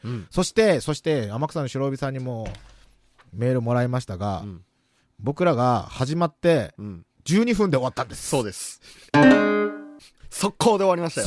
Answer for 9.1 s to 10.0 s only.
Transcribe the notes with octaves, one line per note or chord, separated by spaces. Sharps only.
D3
C4
G#3